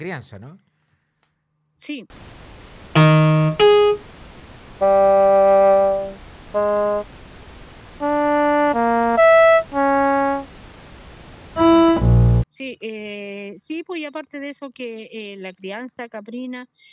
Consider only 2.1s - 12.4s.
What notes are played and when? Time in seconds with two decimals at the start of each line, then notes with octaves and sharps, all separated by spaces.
2.96 D#3
3.60 G#4
4.81 G3
6.54 G#3
8.02 D4
8.74 A#3
9.18 E5
9.75 C#4
11.58 E4
12.00 A#1